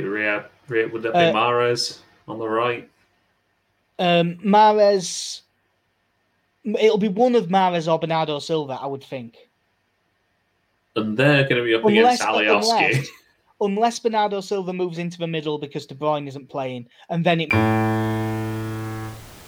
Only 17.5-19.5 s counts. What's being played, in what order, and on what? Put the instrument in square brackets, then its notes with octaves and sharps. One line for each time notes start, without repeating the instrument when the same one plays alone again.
[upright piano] A2 D7